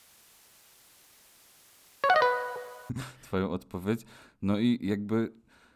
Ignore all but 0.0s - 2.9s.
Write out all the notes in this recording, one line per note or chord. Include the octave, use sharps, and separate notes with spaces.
C#5
F#5
D#5
B4